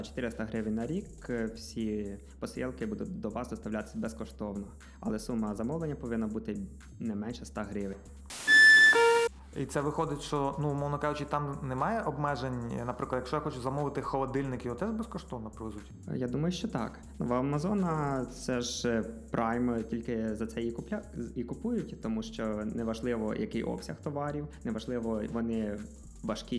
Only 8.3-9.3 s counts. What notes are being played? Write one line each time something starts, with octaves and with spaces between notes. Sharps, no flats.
A6
A#4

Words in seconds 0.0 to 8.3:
400 гривень на рік всі посилки будуть до вас доставлятися безкоштовно. Але сума замовлення повинна бути не менше 100 гривень.